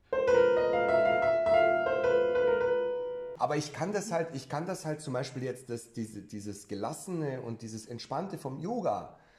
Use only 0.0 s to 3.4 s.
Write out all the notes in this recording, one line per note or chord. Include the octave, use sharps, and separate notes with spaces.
C5
B4
A#4
D#5
F5
E5
F5
E5
E5
F5
C5
B4
B4
A#4
B4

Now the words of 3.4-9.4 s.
Aber ich kann das halt, ich kann das halt zum Beispiel jetzt, das, diese, dieses Gelassene und dieses Entspannte vom Yoga